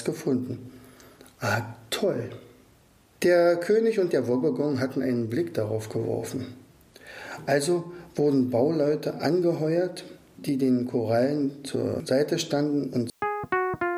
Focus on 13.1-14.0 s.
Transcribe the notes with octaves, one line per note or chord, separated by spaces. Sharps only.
G#4
F#4
F4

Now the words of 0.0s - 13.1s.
gefunden. Ah, toll. Der König und der Wobbegong hatten einen Blick darauf geworfen. Also wurden Bauleute angeheuert, die den Korallen zur Seite standen und